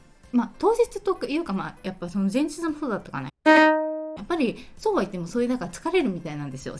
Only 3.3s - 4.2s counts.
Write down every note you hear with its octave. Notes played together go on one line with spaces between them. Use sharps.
D#4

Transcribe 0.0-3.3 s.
まあ、当日というか、まあ、やっぱその前日もそうだったかな。